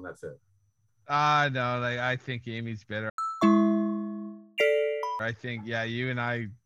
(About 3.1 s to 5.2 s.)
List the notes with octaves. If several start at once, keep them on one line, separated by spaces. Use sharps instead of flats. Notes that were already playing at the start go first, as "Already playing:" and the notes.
E6
G#3 E4 E5 C#6
A4 D5 B6 C7 D7 F7
B5